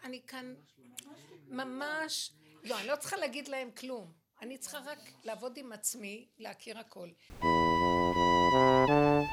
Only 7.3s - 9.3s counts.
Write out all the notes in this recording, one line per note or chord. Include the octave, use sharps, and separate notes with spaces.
E2 B5
F2
F2 B5
C3
D3 A5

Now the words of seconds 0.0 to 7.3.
אני כאן ממש, לא, אני לא צריכה להגיד להם כלום. אני צריכה רק לעבוד עם עצמי, להכיר הכל.